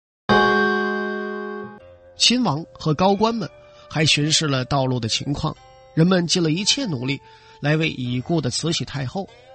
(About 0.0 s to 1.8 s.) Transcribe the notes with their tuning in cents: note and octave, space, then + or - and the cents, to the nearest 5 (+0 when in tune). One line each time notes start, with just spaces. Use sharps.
G#3 +0 F#4 +0 C5 +0